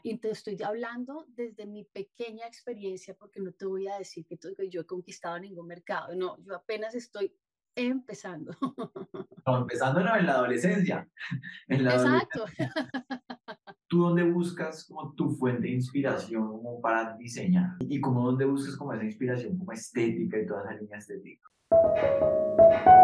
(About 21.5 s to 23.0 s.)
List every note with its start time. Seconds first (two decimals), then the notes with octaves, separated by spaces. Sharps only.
21.72 E5
21.84 D#5
22.03 C#5
22.21 D#5
22.59 E5
22.86 F#5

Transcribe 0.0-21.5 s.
Y te estoy hablando desde mi pequeña experiencia porque no te voy a decir que, yo he conquistado ningún mercado. No, yo apenas estoy empezando. No, empezando en la adolescencia. En la Exacto. ¿Tú dónde buscas como tu fuente de inspiración como para diseñar? ¿Y cómo dónde buscas como esa inspiración como estética y toda esa línea estética?